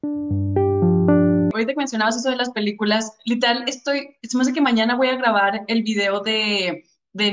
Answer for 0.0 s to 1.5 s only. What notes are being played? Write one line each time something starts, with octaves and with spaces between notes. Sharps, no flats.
D4
G2
G4
F3
D4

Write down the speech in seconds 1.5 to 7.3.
ahorita que mencionabas eso de las películas, literal, estoy, se me hace que mañana voy a grabar el video de, de